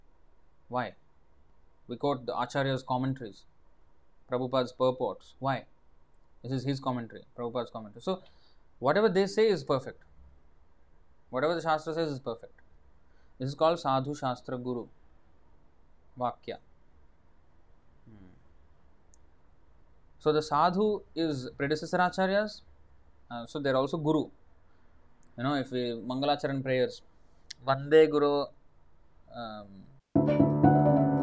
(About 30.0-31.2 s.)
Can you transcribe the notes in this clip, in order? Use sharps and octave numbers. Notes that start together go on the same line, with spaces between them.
D2 E5
D5
D2 E5
D2 F#5
E5
C#3 D5
E5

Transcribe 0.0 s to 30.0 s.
Why? We quote the Acharya's commentaries, Prabhupada's purports. Why? This is his commentary, Prabhupada's commentary. So, whatever they say is perfect. Whatever the Shastra says is perfect. This is called Sadhu Shastra Guru. Vakya. Hmm. So, the Sadhu is predecessor Acharyas, uh, so they're also guru. You know, if we Mangalacharan prayers, Vande Guru, um,